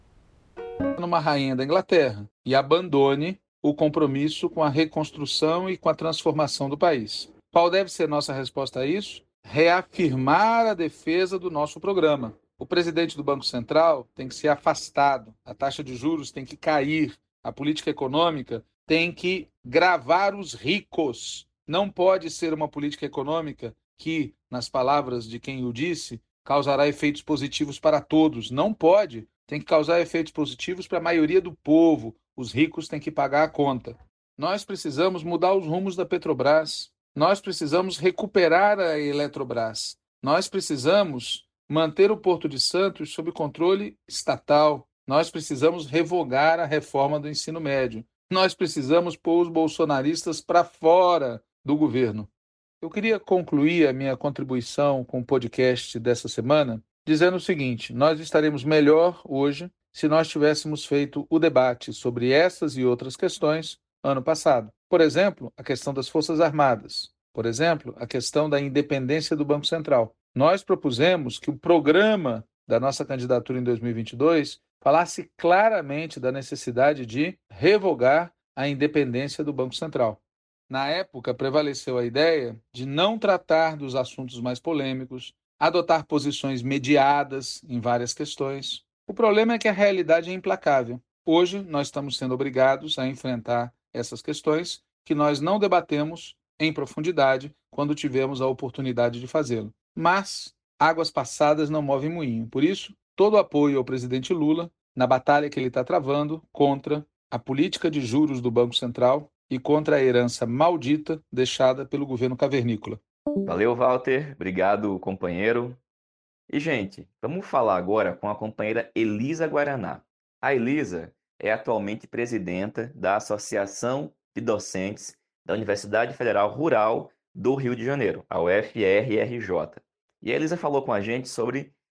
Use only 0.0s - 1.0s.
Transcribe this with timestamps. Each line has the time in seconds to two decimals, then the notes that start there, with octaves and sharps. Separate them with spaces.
0.57 F#4 A#4
0.80 C#4 D#4 C#5